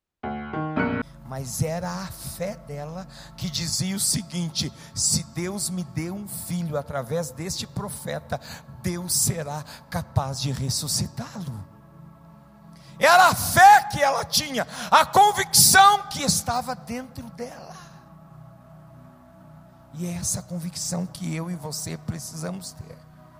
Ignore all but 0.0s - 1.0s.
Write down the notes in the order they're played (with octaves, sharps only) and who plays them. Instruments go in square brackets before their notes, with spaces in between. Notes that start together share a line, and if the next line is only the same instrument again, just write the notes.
[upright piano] D2
D#3
A#1 F#2 B2 A#4 F#6 C#7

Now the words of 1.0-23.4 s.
mas era a fé dela que dizia o seguinte: se Deus me deu um filho através deste profeta, Deus será capaz de ressuscitá-lo. Era a fé que ela tinha, a convicção que estava dentro dela. E é essa convicção que eu e você precisamos ter